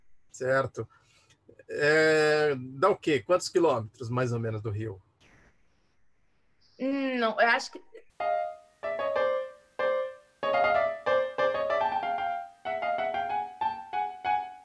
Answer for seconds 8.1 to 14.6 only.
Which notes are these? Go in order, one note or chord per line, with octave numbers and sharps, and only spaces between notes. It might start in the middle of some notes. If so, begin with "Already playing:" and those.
D#5 F5
D5 E5
C#5 D#5
C5 D5
C5 D5
C#5 D#5
D#5 F5
D#5 F5
D5 E5
C5 D5
C5 D5
C#5 D#5
D5 E5
G5 A5
G5 A5
F5 G5
F5 G5
E5 F#5
D#5 F5
E5 F#5
F5 G5
F#5 G#5
G5 A5
F#5 G#5
F#5 G#5